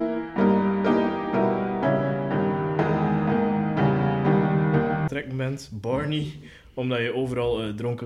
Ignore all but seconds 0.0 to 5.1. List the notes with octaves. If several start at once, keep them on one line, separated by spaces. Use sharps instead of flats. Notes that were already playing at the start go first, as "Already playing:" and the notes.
Already playing: E3 A#3 E4 A#4
G2 G3 A#3 D#4 A#4
E3 A#3 D#4 G4 A#4
B2 G3 B3 E4 A#4
C#3 E3 G3 C#4 E4
G2 D#3 G3
E2 D#3 G#3
G#2 D#3 A#3
E2 C#3 G3
D#2 D#3 G3
D#2 D#3 A#3